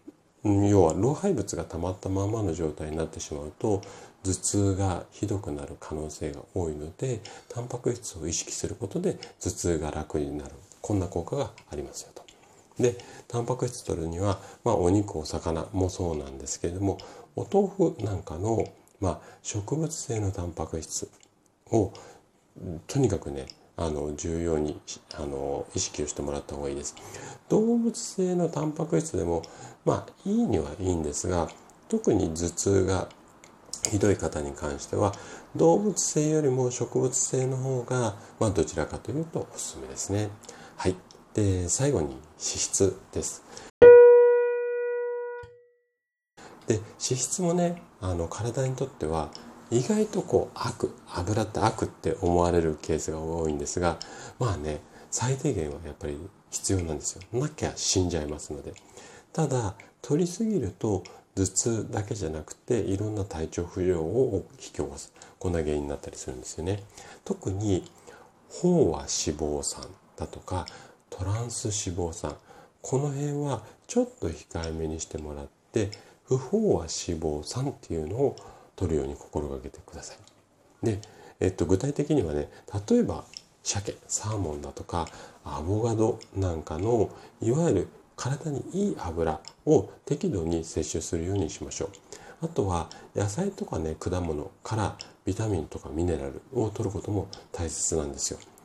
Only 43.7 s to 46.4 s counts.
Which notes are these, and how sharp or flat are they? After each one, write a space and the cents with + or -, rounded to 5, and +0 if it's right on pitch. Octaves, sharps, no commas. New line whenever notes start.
B4 -40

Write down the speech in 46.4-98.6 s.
で、脂質もね、あの、体にとっては、意外とこう、悪、油って悪って思われるケースが多いんですが、まあね、最低限はやっぱり必要なんですよ。なきゃ死んじゃいますので。ただ、取りすぎると、頭痛だけじゃなくて、いろんな体調不良を引き起こす。こんな原因になったりするんですよね。特に、飽和脂肪酸だとか、トランス脂肪酸。この辺はちょっと控えめにしてもらって不飽和脂肪酸っていうのを取るように心がけてください。で、えっと、具体的にはね例えば鮭サーモンだとかアボカドなんかのいわゆる体にいい油を適度に摂取するようにしましょう。あとは野菜とかね果物からビタミンとかミネラルを取ることも大切なんですよ。